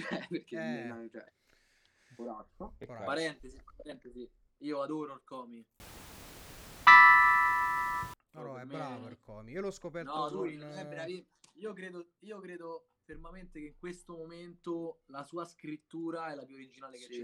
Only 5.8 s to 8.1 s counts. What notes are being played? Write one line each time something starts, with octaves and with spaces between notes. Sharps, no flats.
B5 D6 E6 A6 B6